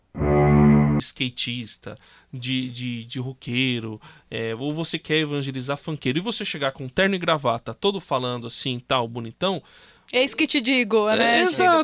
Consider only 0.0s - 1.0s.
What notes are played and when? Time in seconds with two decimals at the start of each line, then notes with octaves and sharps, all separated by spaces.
0.19 D2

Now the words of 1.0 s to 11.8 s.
skatista, de, de, de roqueiro, é, ou você quer evangelizar funkeiro, e você chegar com terno e gravata, todo falando assim, tal, bonitão, Eis que te digo, né? é, Chega